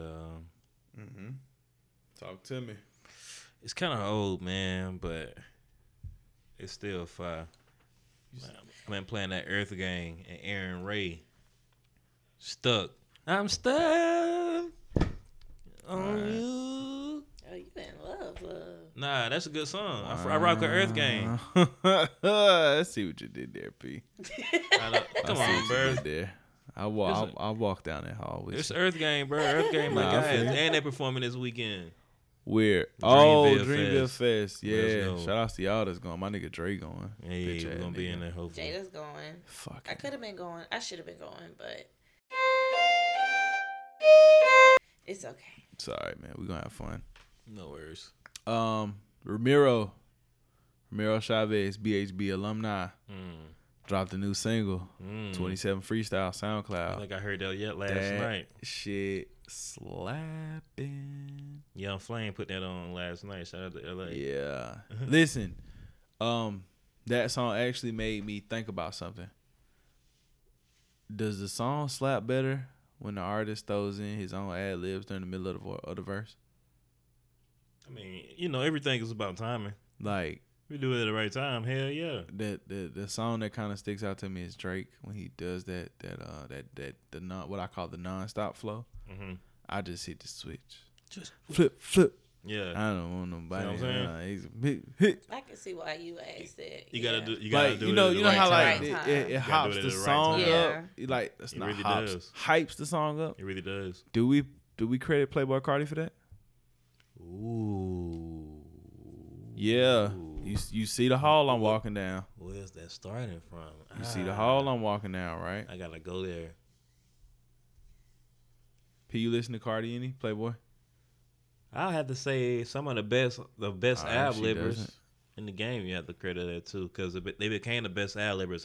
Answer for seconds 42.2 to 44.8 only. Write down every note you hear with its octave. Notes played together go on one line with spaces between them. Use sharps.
C5
F5
G5
D#5
C5